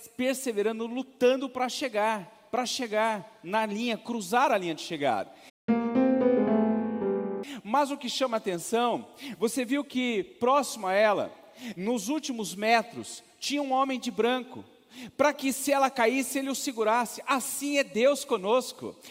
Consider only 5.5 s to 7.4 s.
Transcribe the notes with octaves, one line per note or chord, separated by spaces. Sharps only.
A#3
C4
B3
G#3
A3
G3